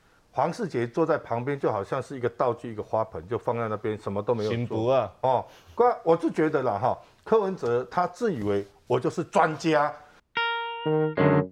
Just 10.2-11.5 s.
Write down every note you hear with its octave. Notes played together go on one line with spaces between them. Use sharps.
A#4
D#3
F#2 D3 D#3 G#3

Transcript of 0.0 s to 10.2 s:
黄世杰坐在旁边就好像是一个道具，一个花盆就放在那边，什么都没有做。行啊！哦，我就觉得了哈，柯文哲他自以为我就是专家，